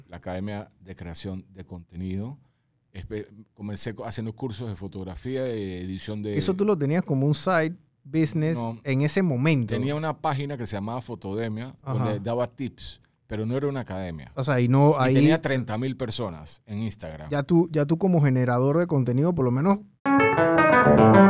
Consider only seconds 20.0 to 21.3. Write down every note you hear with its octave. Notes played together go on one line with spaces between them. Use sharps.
C#4
A4
E3
D#4
B3
D2
A2
G3